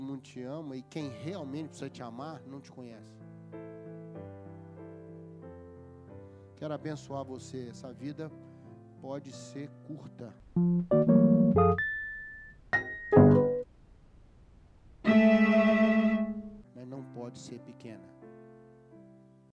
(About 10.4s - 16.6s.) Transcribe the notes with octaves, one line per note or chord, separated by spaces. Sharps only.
F3
D#3 A#3 F#4 D5
E3 F#3 G3 A3 A#3 C#5
F#2 F3 G#4 A4 F5 D#6
A6
A#6
G1 G#4
B4
G#3 A3 E5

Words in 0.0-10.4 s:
mundo te ama, e quem realmente precisa te amar não te conhece. Quero abençoar você. Essa vida pode ser curta,